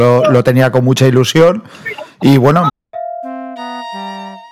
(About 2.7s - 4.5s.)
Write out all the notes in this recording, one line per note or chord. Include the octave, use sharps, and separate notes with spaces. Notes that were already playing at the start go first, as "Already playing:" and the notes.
E5 F5
C4
B3 A#5
G3